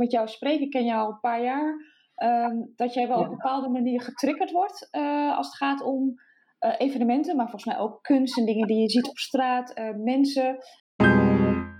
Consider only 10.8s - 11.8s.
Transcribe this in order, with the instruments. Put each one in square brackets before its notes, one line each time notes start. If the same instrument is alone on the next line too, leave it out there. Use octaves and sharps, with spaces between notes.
[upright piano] F2 G6 [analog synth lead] B2 [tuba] G3 [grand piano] G#3